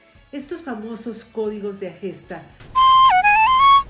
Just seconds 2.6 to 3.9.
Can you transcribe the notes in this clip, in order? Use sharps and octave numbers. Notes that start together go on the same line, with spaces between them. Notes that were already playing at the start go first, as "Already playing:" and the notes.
C6
F#5
G#5
A5
C6
C#6